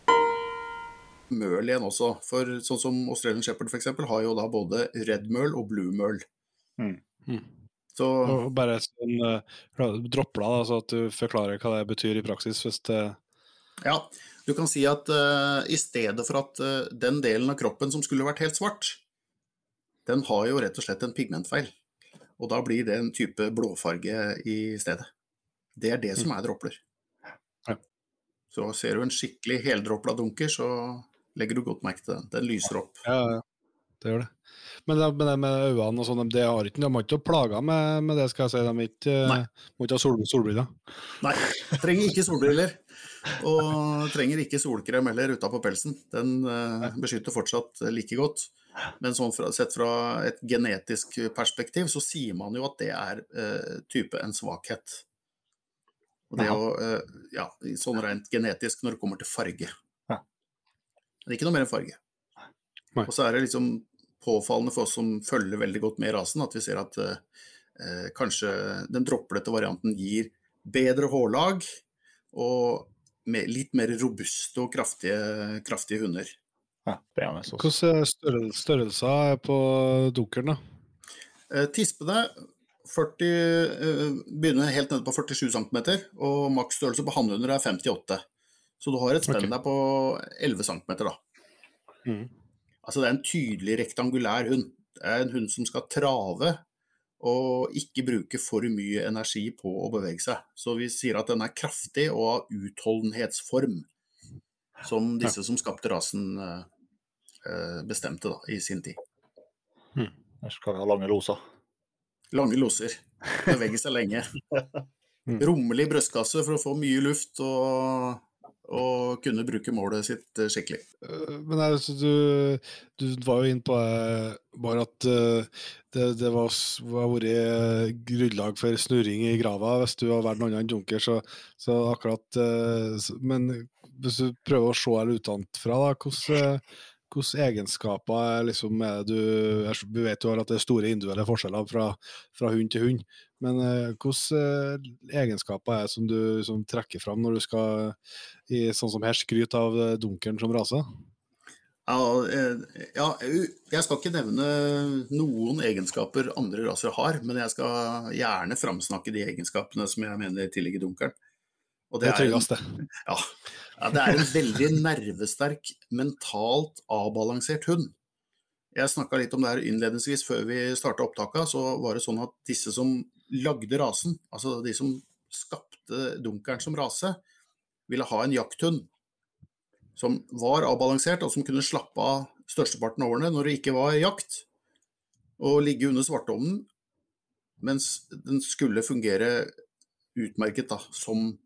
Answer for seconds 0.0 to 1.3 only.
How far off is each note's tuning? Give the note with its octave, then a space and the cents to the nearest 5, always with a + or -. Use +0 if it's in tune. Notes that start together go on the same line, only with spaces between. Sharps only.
A#4 +0 B5 +45